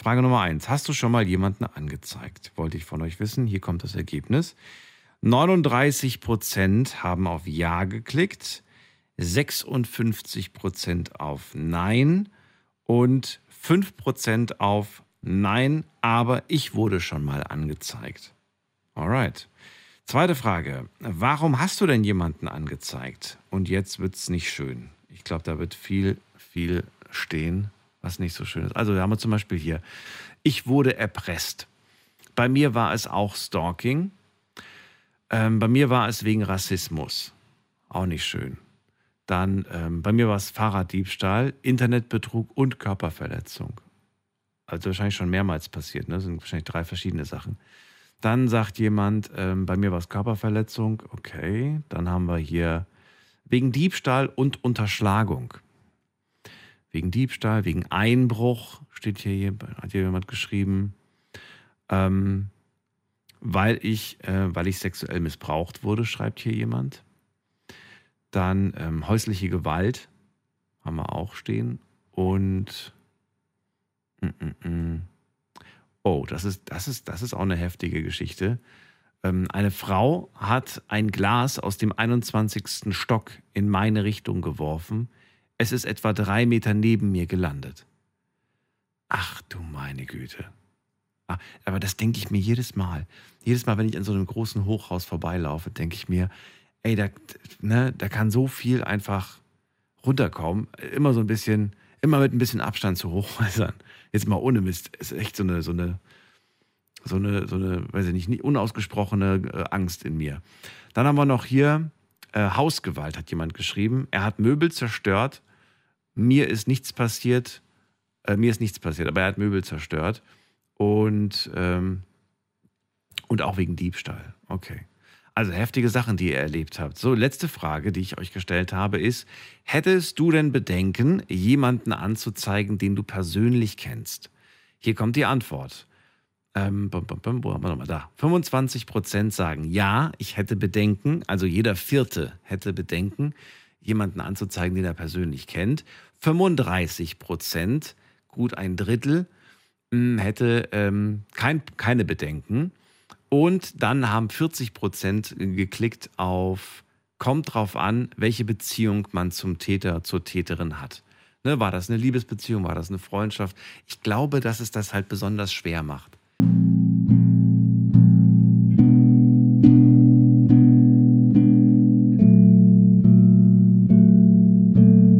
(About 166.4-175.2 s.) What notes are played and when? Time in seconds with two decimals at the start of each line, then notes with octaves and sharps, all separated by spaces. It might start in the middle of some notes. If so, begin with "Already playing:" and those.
Already playing: A#2 F3 G#3 C4
167.08 A#2 F3 G#3 C4
167.94 A#2 F3 G#3 C4
168.78 B2 G#3 B3 D4
169.63 B2 G#3 B3 D4
170.49 B2 G#3 B3 D4
171.34 B2 G#3 B3 D4
172.19 A#2 F#3 A3
173.04 A#2 F#3 A3
173.89 A#2 F#3 A3
174.75 A#2 F#3 A3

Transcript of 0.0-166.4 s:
Frage Nummer eins. Hast du schon mal jemanden angezeigt? Wollte ich von euch wissen. Hier kommt das Ergebnis. 39 Prozent haben auf Ja geklickt, 56 Prozent auf Nein und 5 Prozent auf Nein, aber ich wurde schon mal angezeigt. Alright. Zweite Frage. Warum hast du denn jemanden angezeigt? Und jetzt wird's nicht schön. Ich glaube, da wird viel, viel stehen, was nicht so schön ist. Also, da haben wir zum Beispiel hier. Ich wurde erpresst. Bei mir war es auch Stalking. Ähm, bei mir war es wegen Rassismus. Auch nicht schön. Dann ähm, bei mir war es Fahrraddiebstahl, Internetbetrug und Körperverletzung. Also wahrscheinlich schon mehrmals passiert, ne? Das sind wahrscheinlich drei verschiedene Sachen. Dann sagt jemand, ähm, bei mir war es Körperverletzung, okay. Dann haben wir hier wegen Diebstahl und Unterschlagung. Wegen Diebstahl, wegen Einbruch, steht hier, hat hier jemand geschrieben. Ähm, weil ich, äh, weil ich sexuell missbraucht wurde, schreibt hier jemand. Dann ähm, häusliche Gewalt haben wir auch stehen. Und mm, mm, mm. oh, das ist, das ist, das ist auch eine heftige Geschichte. Ähm, eine Frau hat ein Glas aus dem 21. Stock in meine Richtung geworfen. Es ist etwa drei Meter neben mir gelandet. Ach du meine Güte. Ah, Aber das denke ich mir jedes Mal. Jedes Mal, wenn ich an so einem großen Hochhaus vorbeilaufe, denke ich mir, ey, da, ne, da kann so viel einfach runterkommen. Immer so ein bisschen, immer mit ein bisschen Abstand zu Hochhäusern. Jetzt mal ohne Mist. Ist echt so eine, so eine, so eine, so eine, weiß ich nicht, unausgesprochene äh, Angst in mir. Dann haben wir noch hier äh, Hausgewalt, hat jemand geschrieben. Er hat Möbel zerstört. Mir ist nichts passiert. Äh, mir ist nichts passiert, aber er hat Möbel zerstört. Und, ähm, und auch wegen Diebstahl. Okay. Also heftige Sachen, die ihr erlebt habt. So, letzte Frage, die ich euch gestellt habe, ist, hättest du denn Bedenken, jemanden anzuzeigen, den du persönlich kennst? Hier kommt die Antwort. Ähm, bum, bum, bum, wo haben wir nochmal da? 25 Prozent sagen ja, ich hätte Bedenken. Also jeder Vierte hätte Bedenken, jemanden anzuzeigen, den er persönlich kennt. 35 Prozent, gut ein Drittel, mh, hätte ähm, kein, keine Bedenken. Und dann haben 40 Prozent geklickt auf, kommt drauf an, welche Beziehung man zum Täter, zur Täterin hat. Ne, war das eine Liebesbeziehung, war das eine Freundschaft? Ich glaube, dass es das halt besonders schwer macht,